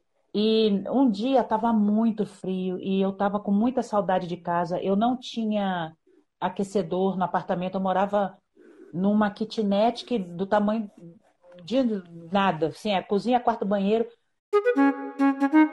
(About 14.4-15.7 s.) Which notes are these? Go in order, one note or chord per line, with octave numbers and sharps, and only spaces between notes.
G#4
B4
C#4
C#4
C#4
D#4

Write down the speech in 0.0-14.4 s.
E um dia estava muito frio e eu estava com muita saudade de casa. Eu não tinha aquecedor no apartamento, eu morava numa kitnet que, do tamanho de nada, assim, é cozinha, quarto, banheiro.